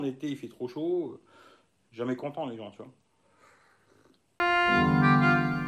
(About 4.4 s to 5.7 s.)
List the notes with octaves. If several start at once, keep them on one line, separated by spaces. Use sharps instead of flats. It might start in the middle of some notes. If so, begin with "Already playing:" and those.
Already playing: F4
E2 D3 G3 B3
G4
F4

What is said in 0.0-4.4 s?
En été, il fait trop chaud. Jamais content, les gens, tu vois.